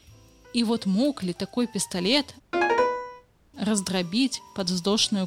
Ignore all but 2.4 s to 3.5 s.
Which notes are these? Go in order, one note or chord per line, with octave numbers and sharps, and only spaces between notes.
F4
G#5
A#4
B4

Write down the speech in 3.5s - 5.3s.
раздробить подвздошную